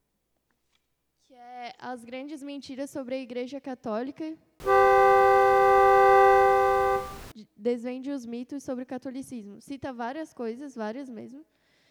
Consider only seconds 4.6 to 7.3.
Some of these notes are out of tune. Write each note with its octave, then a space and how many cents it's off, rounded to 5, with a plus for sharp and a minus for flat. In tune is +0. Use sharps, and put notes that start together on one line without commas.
G4 +0 C5 -40